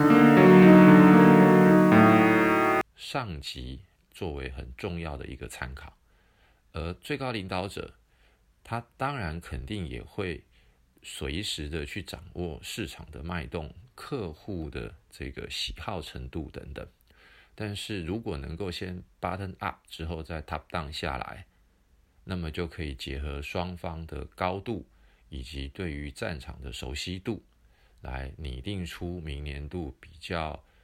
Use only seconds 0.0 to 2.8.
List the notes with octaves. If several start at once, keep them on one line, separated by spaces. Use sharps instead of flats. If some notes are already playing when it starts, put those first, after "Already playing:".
Already playing: D3 D#4
A#3
F#3
D#4
D3
A#3
F#3
D#4
A2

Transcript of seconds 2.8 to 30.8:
上级作为很重要的一个参考，而最高领导者，他当然肯定也会随时的去掌握市场的脉动、客户的这个喜好程度等等。但是如果能够先 button up 之后再 top down 下来，那么就可以结合双方的高度以及对于战场的熟悉度，来拟定出明年度比较